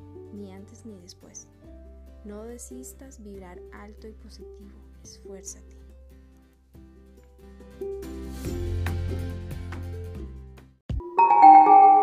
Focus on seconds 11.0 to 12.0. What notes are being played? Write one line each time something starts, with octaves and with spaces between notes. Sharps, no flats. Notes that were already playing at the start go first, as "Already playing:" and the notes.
Already playing: F4
G4 A#5
G#5
D#4 G5
G5
G#4 G#5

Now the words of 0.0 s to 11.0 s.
ni antes ni después. No desistas vibrar alto y positivo, esfuérzate.